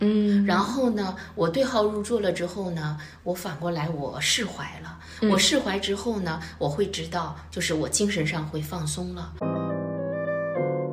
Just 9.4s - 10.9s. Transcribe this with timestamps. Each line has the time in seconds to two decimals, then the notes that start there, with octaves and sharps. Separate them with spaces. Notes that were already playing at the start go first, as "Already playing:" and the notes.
9.41 G#2 E3 G3 C4 D#5
9.55 D#5
9.70 D5
9.98 C#5
10.13 D5
10.27 D5
10.55 D3 F#3 B3 D4 F4 C5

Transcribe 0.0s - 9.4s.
嗯，然后呢，我对号入座了之后呢，我反过来我释怀了。嗯我释怀之后呢，我会知道，就是我精神上会放松了。